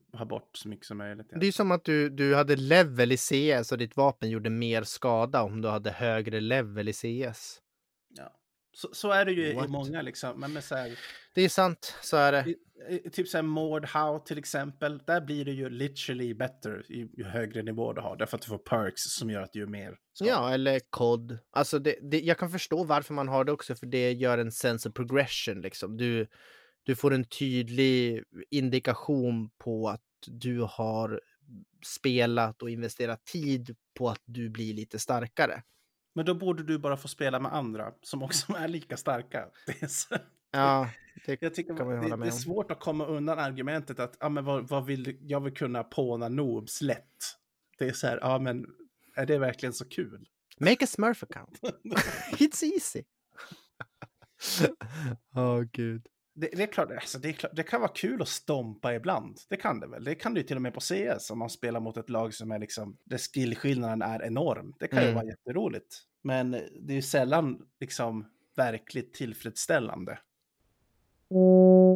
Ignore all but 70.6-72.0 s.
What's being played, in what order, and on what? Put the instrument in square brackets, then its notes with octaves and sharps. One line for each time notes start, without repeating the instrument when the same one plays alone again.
[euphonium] F#3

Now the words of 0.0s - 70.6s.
ha bort så mycket som möjligt. Ja. Det är som att du, du hade level i CS och ditt vapen gjorde mer skada om du hade högre level i CS. Ja. Så, så är det ju What? i många liksom. Men med så här, Det är sant, så är det. i, i, typ så här Mordhau till exempel. Där blir det ju literally better ju, ju högre nivå du har. Därför att du får perks som gör att du är mer skadad. Ja, eller COD. Alltså det, det, jag kan förstå varför man har det också, för det gör en sense of progression. Liksom. Du, du får en tydlig indikation på att du har spelat och investerat tid på att du blir lite starkare. Men då borde du bara få spela med andra som också är lika starka. Det är, så, Ja, det, jag tycker kan man det, det är svårt att komma undan argumentet att ja, men vad, vad vill, jag vill kunna påna noobs lätt. Det är så här, ja men är det verkligen så kul? make a smurf account. It's easy. Åh oh, gud. Det, det är klart, alltså det, är klart, det kan vara kul att stompa ibland. Det kan det väl. Det kan det ju till och med på CS om man spelar mot ett lag som är liksom, där skillskillnaden är enorm. Det kan ju Mm. vara jätteroligt. Men det är ju sällan liksom verkligt tillfredsställande.